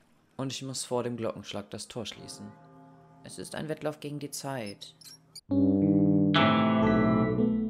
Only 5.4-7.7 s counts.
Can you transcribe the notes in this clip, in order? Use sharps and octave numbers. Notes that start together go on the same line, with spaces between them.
G2 C#4
D#3
A2 C3 E3
B1 A4 B6
A3 B3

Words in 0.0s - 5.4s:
Und ich muss vor dem Glockenschlag das Tor schließen. Es ist ein Wettlauf gegen die Zeit.